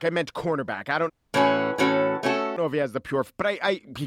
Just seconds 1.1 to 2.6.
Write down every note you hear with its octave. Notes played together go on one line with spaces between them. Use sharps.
A2 E3 C#4 F#4
A2 E3 C#4 F#4 A4
A3 C#4 F#4 A4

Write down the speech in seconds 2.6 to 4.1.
know if he has the pure, but I, I he